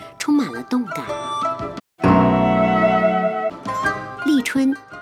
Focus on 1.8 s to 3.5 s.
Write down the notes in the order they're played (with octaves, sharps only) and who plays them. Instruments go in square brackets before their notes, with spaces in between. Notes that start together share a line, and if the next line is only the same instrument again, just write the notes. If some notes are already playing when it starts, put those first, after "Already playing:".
[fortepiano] B1 F#2 [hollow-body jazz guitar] F#3 [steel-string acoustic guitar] A3 A#4 [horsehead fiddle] E5 F#5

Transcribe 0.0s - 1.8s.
充满了动感。